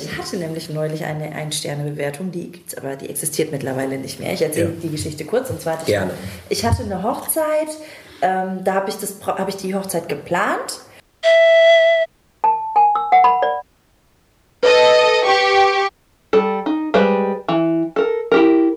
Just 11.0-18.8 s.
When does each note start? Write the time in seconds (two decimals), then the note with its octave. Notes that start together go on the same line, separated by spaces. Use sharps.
11.24 E5
12.44 A5
12.76 G#5
12.95 E6
13.12 F#5
13.24 B5
13.42 D5
14.63 A4 B4 D#5
15.25 G4 C#6
16.33 G3 A4
16.66 D#4
16.94 G3 G#3 B4 C5
17.48 E3
17.96 A4 A#4
18.32 E4 G4 A#4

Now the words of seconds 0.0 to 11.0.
Ich hatte nämlich neulich eine Ein-Sterne-Bewertung, die gibt's aber, die existiert mittlerweile nicht mehr. Ich erzähle ja. die Geschichte kurz und zwar Gerne. ich hatte eine Hochzeit, ähm, da habe ich das habe ich die Hochzeit geplant